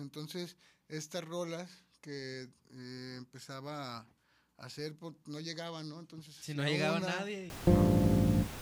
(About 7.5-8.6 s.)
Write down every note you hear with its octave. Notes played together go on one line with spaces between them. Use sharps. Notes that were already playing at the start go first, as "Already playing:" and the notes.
A1 G2 F3